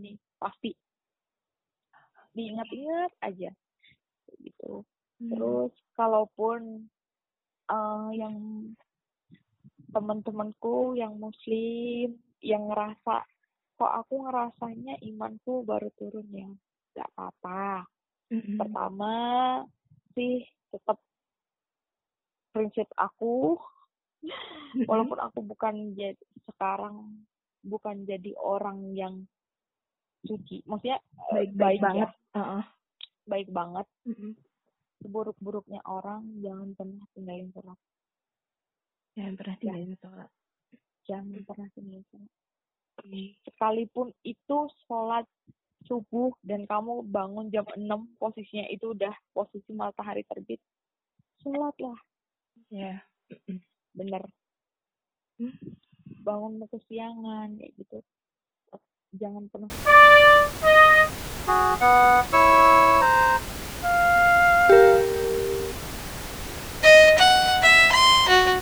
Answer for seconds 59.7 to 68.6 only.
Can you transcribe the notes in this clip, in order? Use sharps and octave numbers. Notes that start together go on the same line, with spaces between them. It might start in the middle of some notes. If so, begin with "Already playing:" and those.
D5
D#5
F#4 G#4
B3 F#5
E4 C#5 C#6 E6
C5 A#5
F5
G4 A#4
D#5
F#5
E5
C6
F#4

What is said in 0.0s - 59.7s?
ini. Pasti diingat-ingat aja gitu. Hmm. Terus kalaupun eh, yang teman-temanku yang muslim yang ngerasa kok aku ngerasanya imanku baru turun ya nggak apa-apa Mm-mm. pertama sih tetap prinsip aku walaupun aku bukan jadi sekarang bukan jadi orang yang suci maksudnya baik baik, baik banget ya. uh -uh. baik banget mm -hmm. seburuk-buruknya orang jangan pernah tinggalin sholat jangan pernah ya. tinggalin sholat jangan pernah tinggalin sholat okay. sekalipun itu sholat subuh dan kamu bangun jam 6 posisinya itu udah posisi matahari terbit sholat lah ya yeah. bener hmm? bangun kesiangan kayak gitu jangan pernah